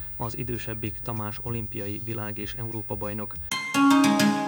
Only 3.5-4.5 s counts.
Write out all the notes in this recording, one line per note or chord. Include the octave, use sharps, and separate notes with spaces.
C6
C#4
D#4
G#3
G#3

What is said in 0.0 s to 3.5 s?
Az idősebbik Tamás olimpiai világ- és Európa-bajnok,